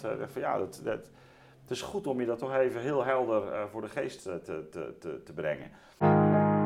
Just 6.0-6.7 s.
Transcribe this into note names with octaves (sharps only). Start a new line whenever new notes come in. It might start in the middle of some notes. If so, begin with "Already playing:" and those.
Already playing: G#2 D#3 G#3 F4 A#4
D#4 G#4